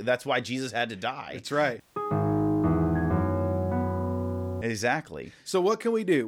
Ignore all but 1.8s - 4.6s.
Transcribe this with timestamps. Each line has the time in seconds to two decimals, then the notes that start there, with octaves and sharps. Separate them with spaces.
1.96 G#4
2.11 G#1
2.63 E2
2.95 G#6
3.10 F#2
3.71 B3